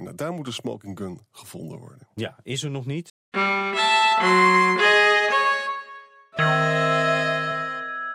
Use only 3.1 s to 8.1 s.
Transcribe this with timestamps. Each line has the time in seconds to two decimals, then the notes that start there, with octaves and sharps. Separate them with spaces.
3.34 G3
3.75 E5 A5
4.20 F#3 C6
4.78 G#4 D#5
5.31 C#5
6.39 D#3 C4 D#5 E5 E6 G#6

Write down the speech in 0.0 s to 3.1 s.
Nou, daar moet een smoking gun gevonden worden. Ja, is er nog niet.